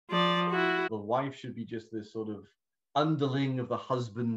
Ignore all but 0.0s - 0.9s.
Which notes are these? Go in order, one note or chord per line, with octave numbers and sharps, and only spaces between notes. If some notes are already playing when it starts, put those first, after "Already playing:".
F3 D5
E4 F#4